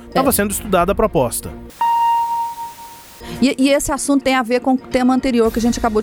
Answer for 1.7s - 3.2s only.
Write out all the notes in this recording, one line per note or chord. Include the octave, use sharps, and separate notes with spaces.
A#5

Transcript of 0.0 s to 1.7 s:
Estava sendo estudada a proposta.